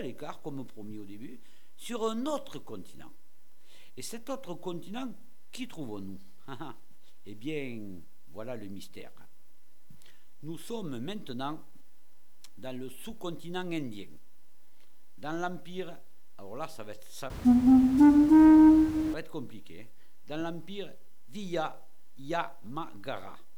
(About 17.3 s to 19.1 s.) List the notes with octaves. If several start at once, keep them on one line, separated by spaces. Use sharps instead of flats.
B3
C4
D4
D#4